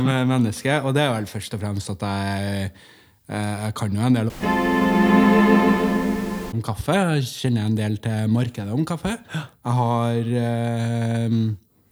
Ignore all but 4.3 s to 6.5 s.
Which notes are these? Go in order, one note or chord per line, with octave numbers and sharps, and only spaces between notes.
F#3 G#3 C4 F4 A4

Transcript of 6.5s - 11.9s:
om kaffe. Jeg kjenner en del til markedet om kaffe. Jeg har eh,